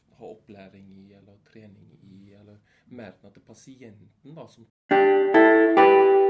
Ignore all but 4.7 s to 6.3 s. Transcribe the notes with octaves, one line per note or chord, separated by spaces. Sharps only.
D4 G4
E4 A4
G4 B4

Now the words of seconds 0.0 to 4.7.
har opplæring i eller trening i, eller mer enn at det er pasienten da som